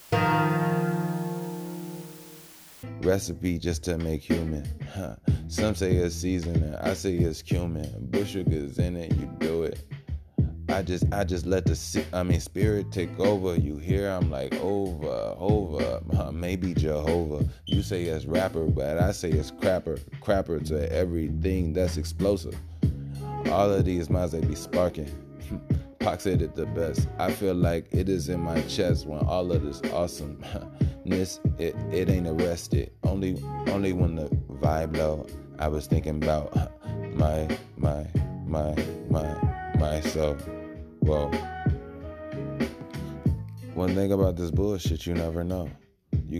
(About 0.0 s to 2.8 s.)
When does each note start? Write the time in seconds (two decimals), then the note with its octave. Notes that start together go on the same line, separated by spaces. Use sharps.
0.12 D#3 F3